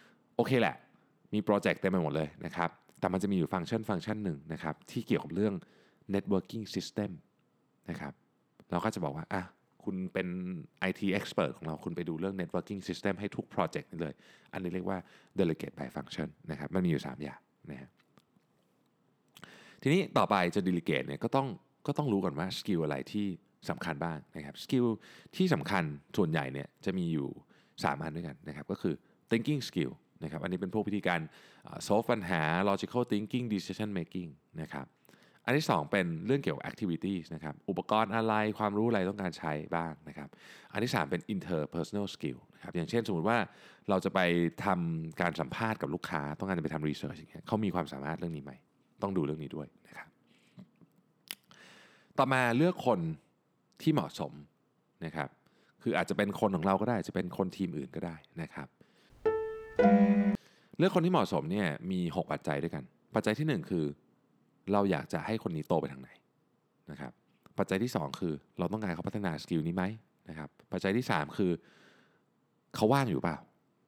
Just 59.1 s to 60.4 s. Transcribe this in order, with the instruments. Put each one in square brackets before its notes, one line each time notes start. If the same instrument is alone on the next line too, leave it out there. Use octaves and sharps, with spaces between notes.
[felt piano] A4
[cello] G3 G#3 [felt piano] B4 F5